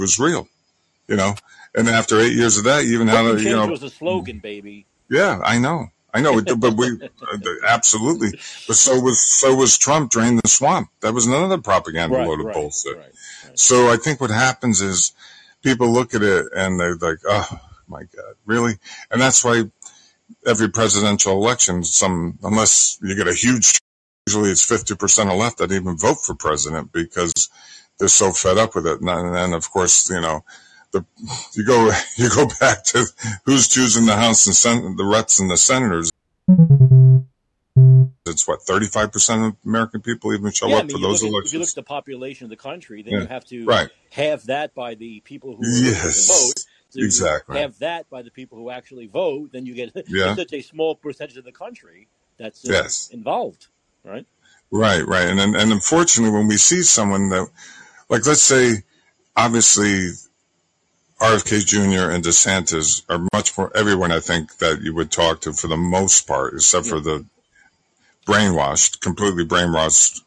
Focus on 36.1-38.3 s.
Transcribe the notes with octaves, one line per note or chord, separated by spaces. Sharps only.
F#3
E3
C#3
C3
C3
C3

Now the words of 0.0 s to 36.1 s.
was real, you know, and after eight years of that, even Hope and you change know was a slogan, baby. yeah, I know. I know, but we uh, absolutely. But so was so was Trump drain the swamp. That was another propaganda Right, load of right, bullshit. right. So I think what happens is people look at it and they're like, "Oh my God, really?" And that's why every presidential election, some unless you get a huge, usually it's fifty percent of left that even vote for president because they're so fed up with it. And and then of course, you know, the you go you go back to who's choosing the House and Sen- the Rets and the senators.